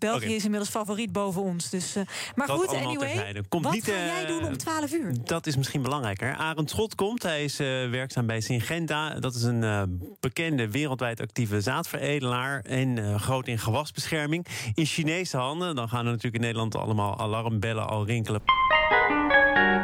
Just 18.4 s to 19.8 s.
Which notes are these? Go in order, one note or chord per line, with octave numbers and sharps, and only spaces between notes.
C6
D#5 A#5 C6
G#4 A#4 B4 F#5
D4
C#5 G#5
G3 F#4 A#4 G#5 A#5